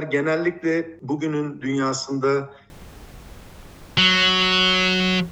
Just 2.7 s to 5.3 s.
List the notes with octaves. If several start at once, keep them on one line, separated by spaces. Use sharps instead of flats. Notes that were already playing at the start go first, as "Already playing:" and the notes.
F#3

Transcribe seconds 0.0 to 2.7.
Genellikle bugünün dünyasında